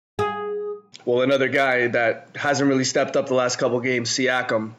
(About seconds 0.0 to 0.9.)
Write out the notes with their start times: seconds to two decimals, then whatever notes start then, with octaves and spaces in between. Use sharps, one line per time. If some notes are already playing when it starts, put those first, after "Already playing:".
0.19 G#4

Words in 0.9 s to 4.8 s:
Well, another guy that hasn't really stepped up the last couple games, Siakam.